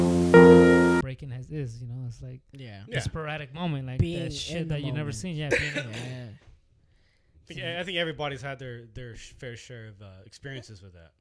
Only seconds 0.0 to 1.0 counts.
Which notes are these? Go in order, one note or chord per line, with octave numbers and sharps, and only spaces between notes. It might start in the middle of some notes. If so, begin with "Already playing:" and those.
Already playing: F2 F3
F2 F3 A#4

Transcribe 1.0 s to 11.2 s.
breaking has is. You know, it's like yeah Yeah. a sporadic moment, like Being that shit in the that you never seen. Yeah, being in- yeah I think, I think everybody's had their their fair share of uh, experiences with that.